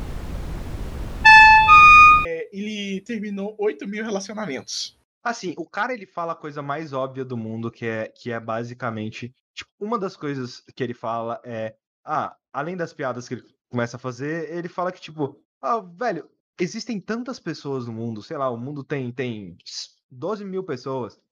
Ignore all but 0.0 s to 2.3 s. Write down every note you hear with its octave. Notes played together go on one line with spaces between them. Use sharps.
A5
D#6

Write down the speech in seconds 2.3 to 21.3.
é, ele terminou 8 mil relacionamentos. Assim, o cara ele fala a coisa mais óbvia do mundo, que é, que é basicamente. Tipo, uma das coisas que ele fala é. Ah, além das piadas que ele começa a fazer, ele fala que, tipo, ah, velho, existem tantas pessoas no mundo, sei lá, o mundo tem, tem 12 mil pessoas.